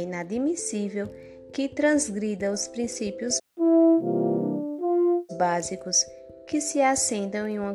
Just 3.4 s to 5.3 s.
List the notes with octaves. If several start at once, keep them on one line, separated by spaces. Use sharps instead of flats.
E4
C3 E3 G3 A#3 F4
D4
F4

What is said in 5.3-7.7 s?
básicos que se assentam em uma